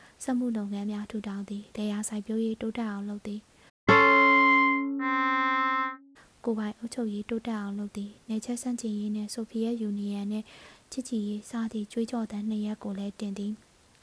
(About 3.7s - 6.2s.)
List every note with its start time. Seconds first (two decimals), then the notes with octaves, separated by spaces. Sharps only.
3.89 C#4 A4 C6
5.01 C4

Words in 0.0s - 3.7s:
စက်မှုလုပ်ငန်းများထူထောင်သည်တရားစိုက်ပျိုးရေးတိုးတက်အောင်လုပ်သည်